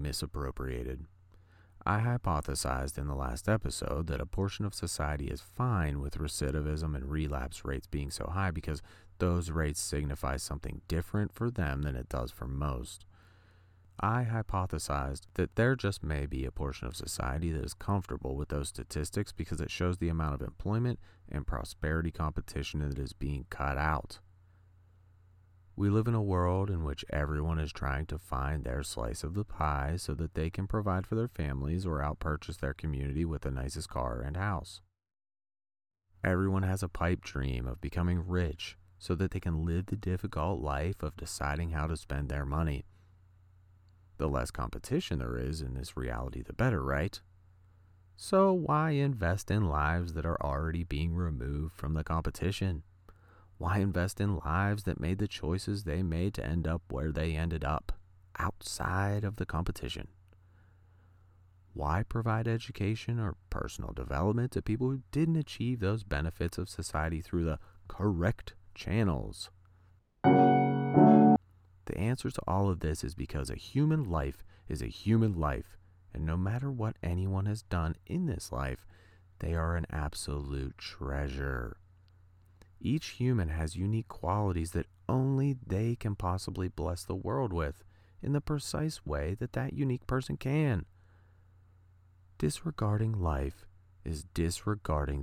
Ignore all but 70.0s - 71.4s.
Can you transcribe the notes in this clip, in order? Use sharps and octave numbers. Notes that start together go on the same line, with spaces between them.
C#3 F#3 A#3 F#5
D3 F#3 A3